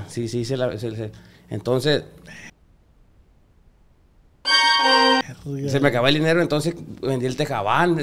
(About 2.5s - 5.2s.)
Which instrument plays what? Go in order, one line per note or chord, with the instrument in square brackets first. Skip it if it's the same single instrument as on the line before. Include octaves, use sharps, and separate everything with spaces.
[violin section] A#5 C#6 G6
C4 A#4 A#5 G6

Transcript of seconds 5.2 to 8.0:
se me acabó el dinero, entonces vendí el tejabán.